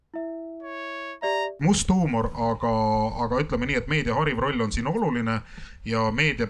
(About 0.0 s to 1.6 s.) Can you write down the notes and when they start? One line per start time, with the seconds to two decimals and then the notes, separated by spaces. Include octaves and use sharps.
0.14 E4 E5
0.63 C#5
1.22 G4 D5 E5 A#5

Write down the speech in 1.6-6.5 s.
must huumor, aga, aga ütleme nii, et meedia hariv roll on siin oluline ja meedia